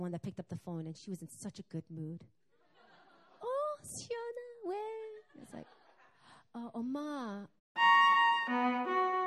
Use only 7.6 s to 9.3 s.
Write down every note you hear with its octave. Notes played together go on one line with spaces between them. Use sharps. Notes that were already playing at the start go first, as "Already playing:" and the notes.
A#5 C#6
A#5
B3
F#4